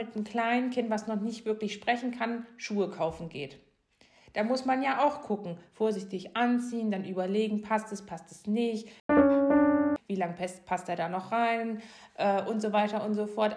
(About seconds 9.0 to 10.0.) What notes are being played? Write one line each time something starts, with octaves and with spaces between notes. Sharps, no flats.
D4
C#4
D4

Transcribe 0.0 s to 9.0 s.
mit einem kleinen Kind, was noch nicht wirklich sprechen kann, Schuhe kaufen geht. Da muss man ja auch gucken, vorsichtig anziehen, dann überlegen, passt es, passt es nicht,